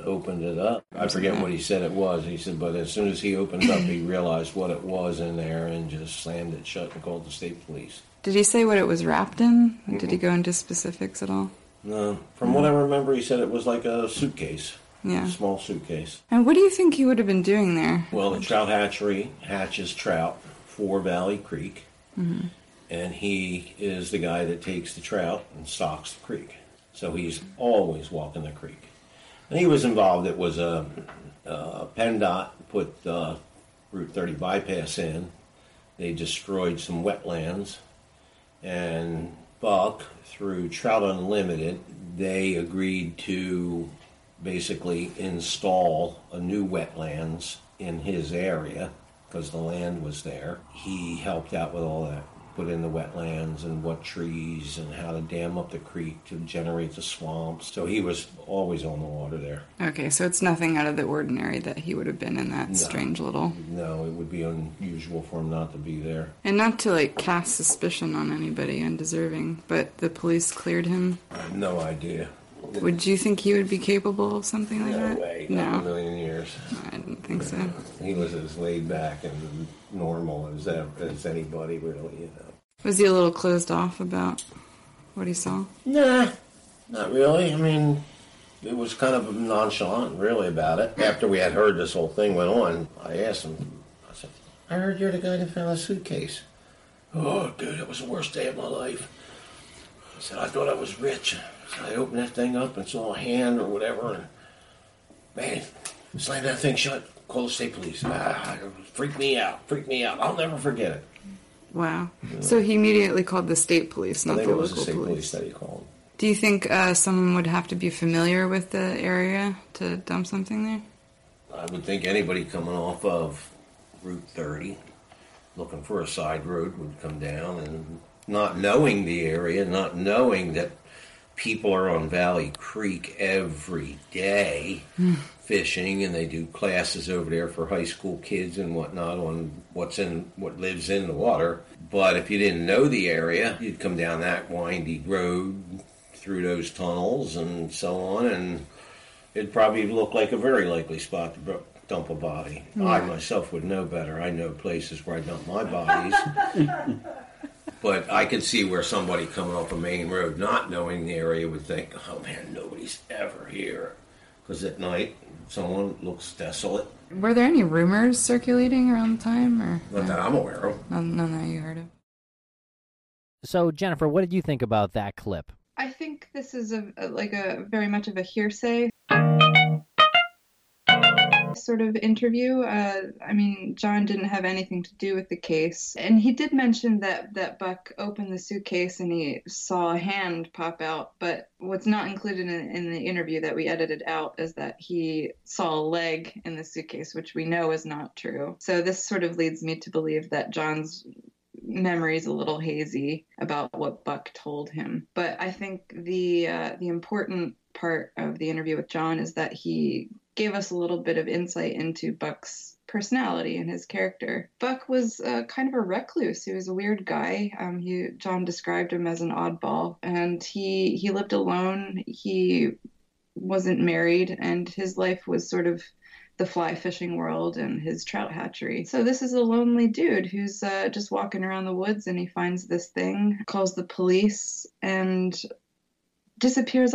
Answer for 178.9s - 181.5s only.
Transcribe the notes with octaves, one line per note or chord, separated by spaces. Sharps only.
D#3 A#3 D4 G#4
D#5
F#5
D#5
F5
D3 F3 A#3 F#5
F5
F#5
G#5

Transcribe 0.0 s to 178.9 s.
opened it up. I forget what he said it was. He said, but as soon as he opened up, he realized what it was in there and just slammed it shut and called the state police. Did he say what it was wrapped in? Did he go into specifics at all? No, from what I remember, he said it was like a suitcase, Yeah. a small suitcase. And what do you think he would have been doing there? Well, the trout hatchery hatches trout for Valley Creek, mm-hmm. and he is the guy that takes the trout and stocks the creek. So he's always walking the creek. And he was involved. It was a, a PennDOT put uh, Route 30 bypass in. They destroyed some wetlands, and Buck, through Trout Unlimited, they agreed to basically install a new wetlands in his area because the land was there. He helped out with all that, put in the wetlands and what trees and how to dam up the creek to generate the swamps. So he was always on the water there. Okay, so it's nothing out of the ordinary that he would have been in that No. strange little. No, it would be unusual for him not to be there. And not to like cast suspicion on anybody undeserving, but the police cleared him. I have no idea. Would you think he would be capable of something like that? No that? way. Not in a No, million years. Think think so. He was as laid back and normal as as anybody, really. You know. Was he a little closed off about what he saw? Nah, not really. I mean, it was kind of nonchalant, really, about it. After we had heard this whole thing went on, I asked him. I said, "I heard you're the guy that found a suitcase." Oh, dude, it was the worst day of my life. I said, "I thought I was rich." So I opened that thing up and saw a hand or whatever, and man, slammed that thing shut. Call the state police. Ah, it freaked me out. Freak me out. I'll never forget it. Wow. So he immediately called the state police, not the was the local state police police. that he called. Do you think uh, someone would have to be familiar with the area to dump something there? I would think anybody coming off of Route 30, looking for a side road, would come down and not knowing the area, not knowing that people are on Valley Creek every day hmm. fishing, and they do classes over there for high school kids and whatnot on what's in what lives in the water. But if you didn't know the area, you'd come down that windy road through those tunnels and so on, and it'd probably look like a very likely spot to dump a body. I myself would know better. I know places where I dump my bodies. but I could see where somebody coming off a main road, not knowing the area, would think, oh man, nobody's ever here. Because at night, someone looks desolate. Were there any rumors circulating around the time, or Not that I'm aware of. none, none that you heard of? So, Jennifer, what did you think about that clip? I think this is a, like a very much of a hearsay